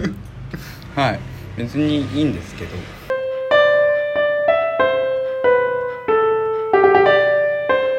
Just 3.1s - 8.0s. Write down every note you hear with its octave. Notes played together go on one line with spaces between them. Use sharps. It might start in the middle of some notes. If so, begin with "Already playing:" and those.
Already playing: C5
D5
D5
E5
C5
B4
A4
G4
G4
G4
D5
C5